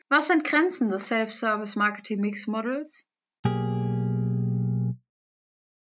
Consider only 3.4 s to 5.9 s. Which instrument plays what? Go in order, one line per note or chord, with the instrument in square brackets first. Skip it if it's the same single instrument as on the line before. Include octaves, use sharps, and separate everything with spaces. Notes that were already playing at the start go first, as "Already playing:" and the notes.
[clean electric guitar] B1 A#3 G4 G#4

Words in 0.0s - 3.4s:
Was sind Grenzen des Self-Service Marketing Mix Models?